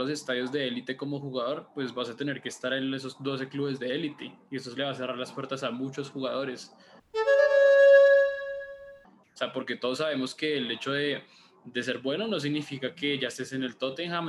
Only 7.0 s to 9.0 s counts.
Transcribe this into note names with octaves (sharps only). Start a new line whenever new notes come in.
A4
C#5
D5
C#5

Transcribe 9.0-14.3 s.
O sea, porque todos sabemos que el hecho de de ser bueno no significa que ya estés en el Tottenham,